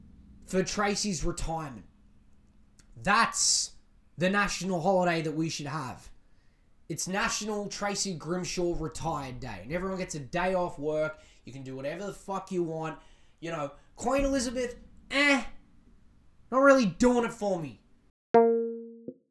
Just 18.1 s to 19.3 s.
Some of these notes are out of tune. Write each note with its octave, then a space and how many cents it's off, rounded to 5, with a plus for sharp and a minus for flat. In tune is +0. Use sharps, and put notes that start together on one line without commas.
A#3 -20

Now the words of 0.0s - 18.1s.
for Tracy's retirement? That's the national holiday that we should have. It's National Tracy Grimshaw Retired Day. And everyone gets a day off work. You can do whatever the fuck you want. You know, Queen Elizabeth, eh, not really doing it for me.